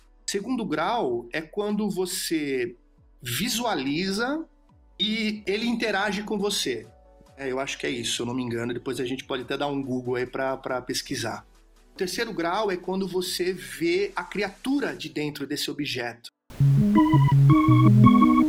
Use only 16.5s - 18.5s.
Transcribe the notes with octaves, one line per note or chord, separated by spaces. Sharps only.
C#3
G#3
D#4 B5
C#3
C#3
D#4 C#6
B2
G#3
B3 C#6
D#4